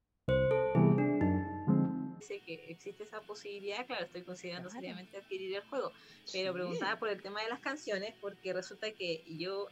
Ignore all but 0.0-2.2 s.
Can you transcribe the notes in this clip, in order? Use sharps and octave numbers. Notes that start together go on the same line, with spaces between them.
C2 C5
A4
C3 E3 G3 B3 G#4
D4
F#2 D#4
D3 F3 G#3 C4